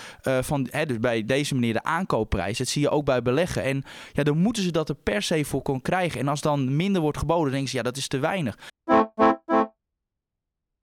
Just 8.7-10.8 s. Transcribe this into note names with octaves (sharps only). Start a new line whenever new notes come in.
A3 C4 E4
A3 C4 E4
A3 C4 E4